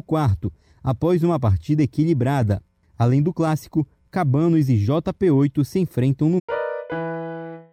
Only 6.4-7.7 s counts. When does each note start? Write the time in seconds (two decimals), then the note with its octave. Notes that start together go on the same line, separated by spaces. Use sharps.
6.49 A#4 B4 D5 D#5
6.90 E3 B4